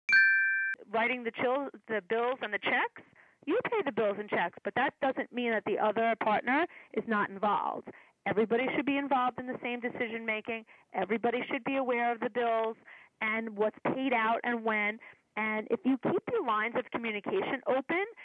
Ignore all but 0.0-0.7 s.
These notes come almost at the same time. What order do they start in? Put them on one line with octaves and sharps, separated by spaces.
D7 G6 A6